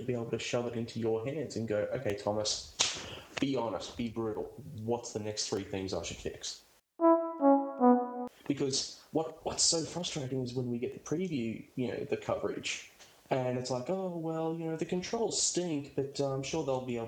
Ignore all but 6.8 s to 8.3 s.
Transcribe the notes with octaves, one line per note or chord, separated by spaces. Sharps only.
E4
C#4
B3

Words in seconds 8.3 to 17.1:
Because what what's so frustrating is when we get the preview, you know, the coverage, and it's like, oh well, you know, the controls stink, but uh, I'm sure they'll be able